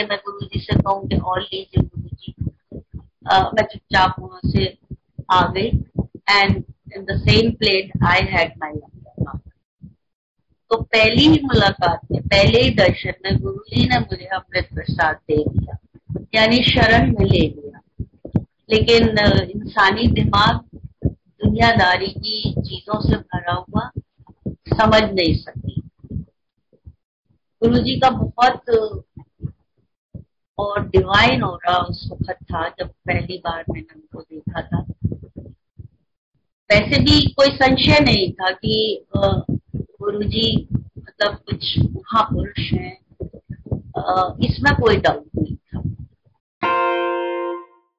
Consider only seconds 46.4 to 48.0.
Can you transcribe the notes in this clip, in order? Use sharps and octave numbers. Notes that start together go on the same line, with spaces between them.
F4 A#4 C5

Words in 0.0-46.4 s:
मैं गुरु जी से कहूँ कि और लीजिए गुरु जी मैं चुपचाप वहाँ से आ गई। And in the same plate I had my तो पहली ही मुलाकात में, पहले ही दर्शन में गुरु जी ने मुझे अमृत प्रसाद दे दिया, यानी शरण में ले लिया। लेकिन इंसानी दिमाग दुनियादारी की चीज़ों से भरा हुआ, समझ नहीं सकती गुरु जी का बहुत, और डिवाइन हो रहा उस वक्त था, जब पहली बार मैंने उनको देखा था। वैसे भी कोई संशय नहीं था कि गुरु जी मतलब कुछ महापुरुष हैं। इसमें कोई डाउट नहीं था।